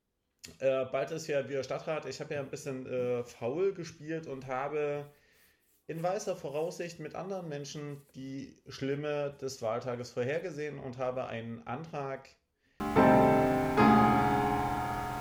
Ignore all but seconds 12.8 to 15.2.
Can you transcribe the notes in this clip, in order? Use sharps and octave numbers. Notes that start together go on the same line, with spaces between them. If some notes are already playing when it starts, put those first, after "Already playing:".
Already playing: D2 G3
D2 C3 D#3 G3 C4 A4 A5
E1 D2 C#3 G#4 G#5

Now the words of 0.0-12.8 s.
Äh, bald ist ja wieder Stadtrat. Ich habe ja ein bisschen äh, faul gespielt und habe in weißer Voraussicht mit anderen Menschen die Schlimme des Wahltages vorhergesehen und habe einen Antrag